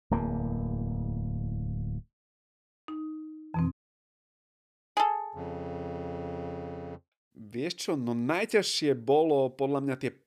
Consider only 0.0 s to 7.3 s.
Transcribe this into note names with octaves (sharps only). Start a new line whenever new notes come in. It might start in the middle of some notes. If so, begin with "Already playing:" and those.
D1 E2 A#3
D#4
F2 B2 E3 C4
G#4 A4
F2 C#3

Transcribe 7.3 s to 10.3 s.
Vieš čo, no najťažšie bolo podľa mňa tie